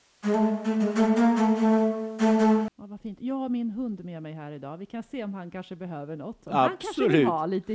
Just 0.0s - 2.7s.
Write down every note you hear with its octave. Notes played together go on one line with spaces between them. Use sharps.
G#3
A3
A3
G#3
A3
A#3
A3
A3
A3
A3